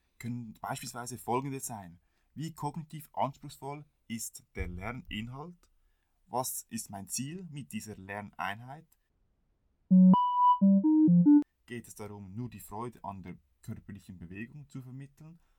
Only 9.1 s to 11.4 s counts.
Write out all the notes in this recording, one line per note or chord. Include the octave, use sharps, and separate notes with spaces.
F#3
B5
G3
D#4
F3
D4